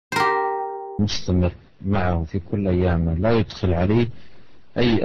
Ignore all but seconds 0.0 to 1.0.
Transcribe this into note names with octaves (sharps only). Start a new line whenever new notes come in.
G4 A#4 C5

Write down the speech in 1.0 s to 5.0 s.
مستمر معه في كل أيامه لا يدخل عليه أي